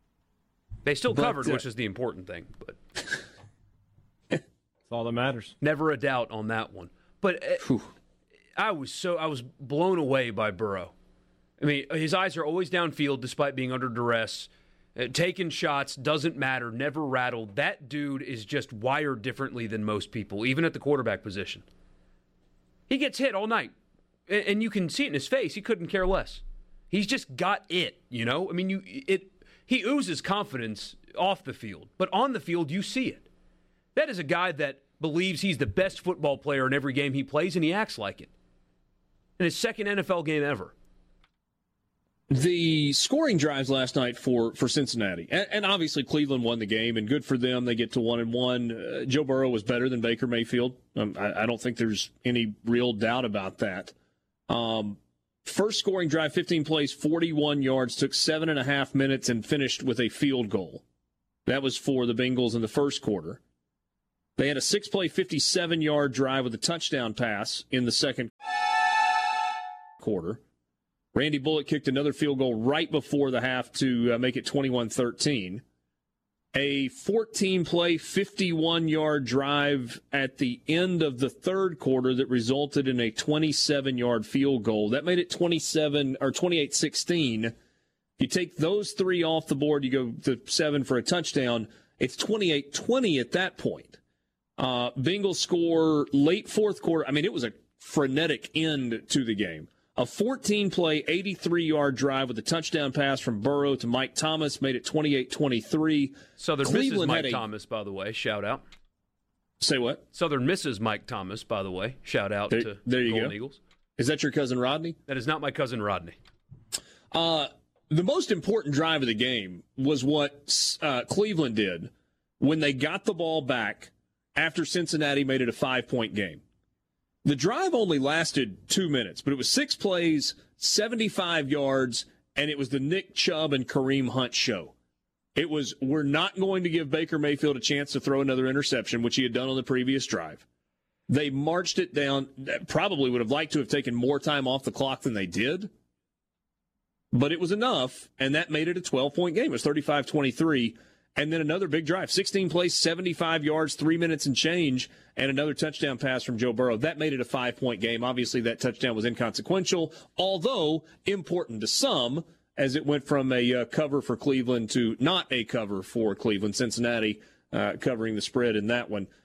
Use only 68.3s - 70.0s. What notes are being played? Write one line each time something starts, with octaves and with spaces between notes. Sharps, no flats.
F#5 G#5 A5 E6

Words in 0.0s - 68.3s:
They still But, covered, uh, which is the important thing. But That's all that matters. never a doubt on that one. But uh, I was so I was blown away by Burrow. I mean, his eyes are always downfield despite being under duress. Uh, taking shots doesn't matter, never rattled. That dude is just wired differently than most people, even at the quarterback position. He gets hit all night, and, and you can see it in his face. He couldn't care less. He's just got it, you know. I mean, you it. He oozes confidence off the field, but on the field, you see it. That is a guy that believes he's the best football player in every game he plays, and he acts like it. In his second NFL game ever. the scoring drives last night for for Cincinnati, and, and obviously Cleveland won the game, and good for them. They get to one and one. Uh, Joe Burrow was better than Baker Mayfield. Um, I, I don't think there's any real doubt about that. Um, first scoring drive, 15 plays, 41 yards, took seven and a half minutes, and finished with a field goal. That was for the Bengals in the first quarter. They had a six play, 57 yard drive with a touchdown pass in the second